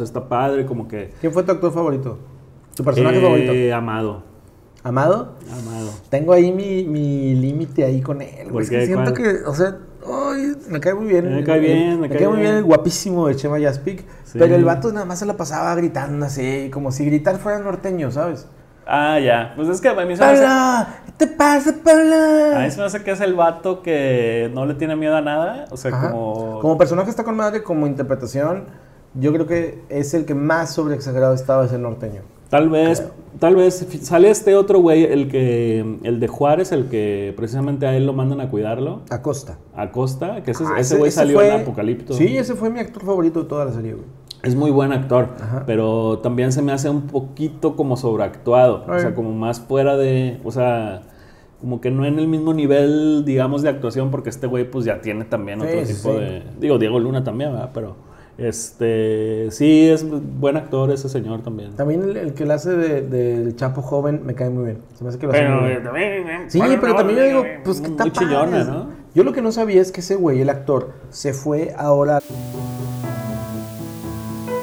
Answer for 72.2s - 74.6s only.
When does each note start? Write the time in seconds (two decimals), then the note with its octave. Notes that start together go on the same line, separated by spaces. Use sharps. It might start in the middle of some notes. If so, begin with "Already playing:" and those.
Already playing: D4
72.29 B2
72.54 B2
72.79 B2
73.04 A2 E4
73.29 A2
73.54 A2
73.79 E3
74.03 A2
74.29 E3
74.48 B4